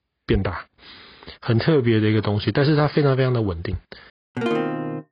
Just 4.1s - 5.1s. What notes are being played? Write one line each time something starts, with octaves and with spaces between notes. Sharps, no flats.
B2 D#3 A#3 C4 F4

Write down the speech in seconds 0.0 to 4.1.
变大，很特别的一个东西。但是它非常非常的稳定，